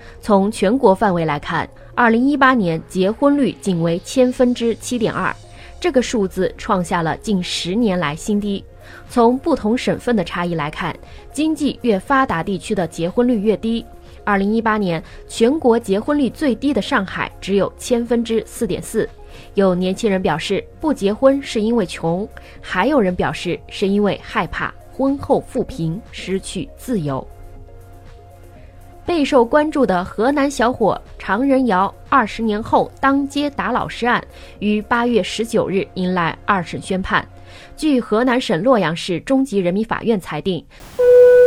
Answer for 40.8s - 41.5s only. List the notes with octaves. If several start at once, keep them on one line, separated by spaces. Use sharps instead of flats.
B4